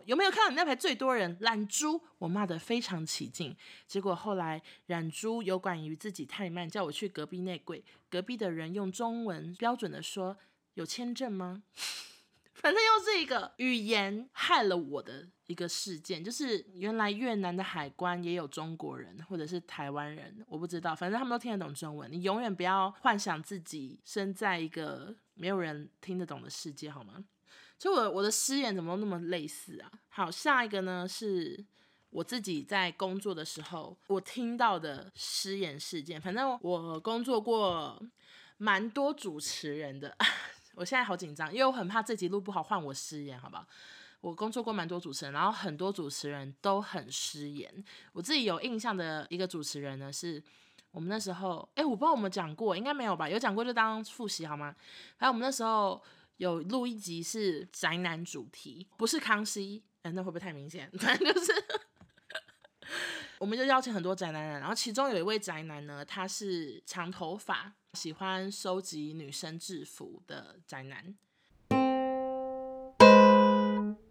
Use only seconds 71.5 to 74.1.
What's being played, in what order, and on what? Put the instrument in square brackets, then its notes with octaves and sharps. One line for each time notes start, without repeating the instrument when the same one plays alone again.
[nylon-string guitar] C4
[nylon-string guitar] G#3 [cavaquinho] B4 C5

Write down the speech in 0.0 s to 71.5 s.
有没有看到你那排最多人？懒猪！我骂得非常起劲，结果后来懒猪有管于自己太慢，叫我去隔壁内柜，隔壁的人用中文标准的说：“有签证吗？”反正又是一个语言害了我的一个事件，就是原来越南的海关也有中国人或者是台湾人，我不知道，反正他们都听得懂中文。你永远不要幻想自己身在一个没有人听得懂的世界，好吗？所以我我的失言怎么那么类似啊？好，下一个呢是我自己在工作的时候我听到的失言事件。反正我工作过蛮多主持人的。我现在好紧张，因为我很怕这集录不好换我失言，好不好？我工作过蛮多主持人，然后很多主持人都很失言。我自己有印象的一个主持人呢，是我们那时候，哎，我不知道我们讲过，应该没有吧？有讲过就当复习好吗？还有我们那时候有录一集是宅男主题，不是康熙，哎，那会不会太明显？反正就是，我们就邀请很多宅男人，然后其中有一位宅男呢，他是长头发。喜欢收集女生制服的宅男，